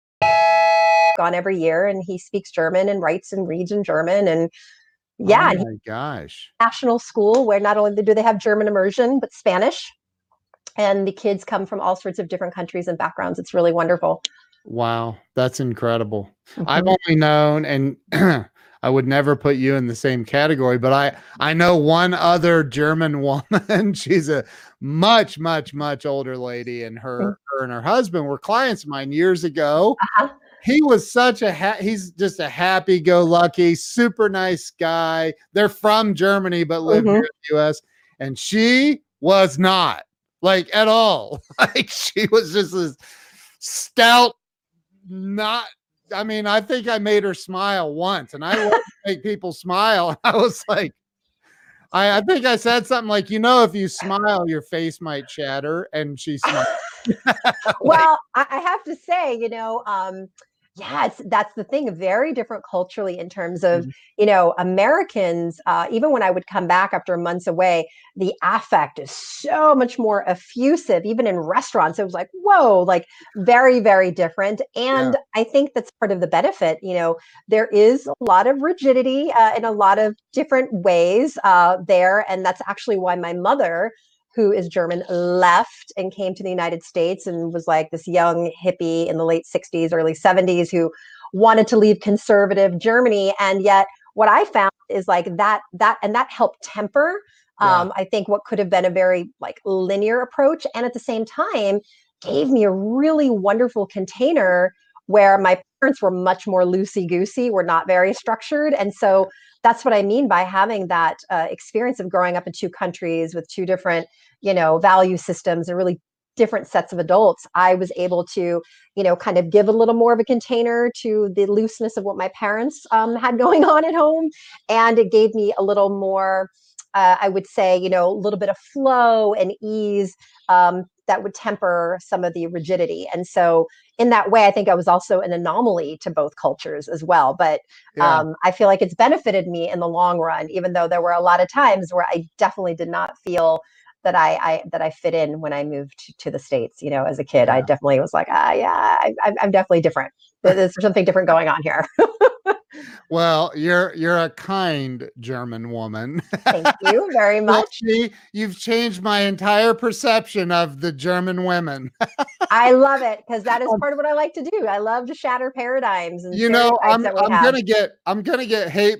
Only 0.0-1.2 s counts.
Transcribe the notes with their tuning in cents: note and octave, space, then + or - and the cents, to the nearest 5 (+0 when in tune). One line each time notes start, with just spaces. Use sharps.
E5 +0 G#5 +25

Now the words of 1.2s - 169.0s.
gone every year and he speaks german and writes and reads in german and yeah Oh my gosh. national school where not only do they have German immersion, but Spanish. And the kids come from all sorts of different countries and backgrounds. It's really wonderful. Wow. That's incredible. I've Mhm. only known, and I would never put you in the same category, but I I know one other German woman. She's a much, much, much older lady, and her her and her husband were clients of mine years ago. Uh-huh. He was such a ha- he's just a happy-go-lucky, super nice guy. They're from Germany but live Mhm. here in the U.S. And she was not like at all. Like she was just this stout, not I mean, I think I made her smile once, and I love to make people smile. I was like, I, I think I said something like, you know, if you smile, your face might shatter. And she smiled. well, I, have to say, you know, um, yeah, that's the thing. Very different culturally in terms of, Mhm. you know, Americans. Uh, even when I would come back after months away, the affect is so much more effusive. Even in restaurants, it was like, whoa, like very, very different. And I think that's part of the benefit. You know, there is a lot of rigidity uh, in a lot of different ways uh, there, and that's actually why my mother who is German, left and came to the United States and was like this young hippie in the late 60s, early 70s who wanted to leave conservative Germany. And yet what I found is like that, that, and that helped temper, Yeah. um, I think what could have been a very like linear approach. And at the same time, gave me a really wonderful container where my parents were much more loosey goosey, were not very structured. And so that's what I mean by having that uh, experience of growing up in two countries with two different, you know, value systems and really different sets of adults. I was able to, you know, kind of give a little more of a container to the looseness of what my parents um, had going on at home, and it gave me a little more. Uh, I would say, you know, a little bit of flow and ease um, that would temper some of the rigidity. And so, in that way, I think I was also an anomaly to both cultures as well. But Yeah. um, I feel like it's benefited me in the long run, even though there were a lot of times where I definitely did not feel that I, I that I fit in when I moved to, the states. You know, as a kid, I definitely was like, ah, yeah, I, I'm definitely different. There's something different going on here. well, you're you're a kind German woman. Thank you very much. see, you've changed my entire perception of the German women. I love it because that is um part of what I like to do. I love to shatter paradigms and You know, I'm I'm have. gonna get I'm gonna get hate